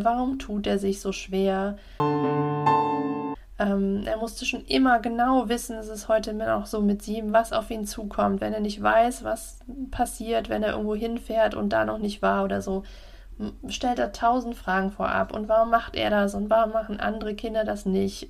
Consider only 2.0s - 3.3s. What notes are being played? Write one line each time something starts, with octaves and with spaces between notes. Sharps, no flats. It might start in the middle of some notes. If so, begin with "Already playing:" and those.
Already playing: D3 A5 C6
D3
D3 A5 C6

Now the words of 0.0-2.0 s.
Warum tut er sich so schwer?